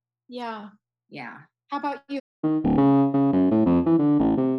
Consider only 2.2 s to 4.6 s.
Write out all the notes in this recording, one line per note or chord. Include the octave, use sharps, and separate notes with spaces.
D#3
D1
C#3
C#3
F#2
A2
F2
E3
D3
A1
C3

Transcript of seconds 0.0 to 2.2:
Yeah. Yeah. How about you?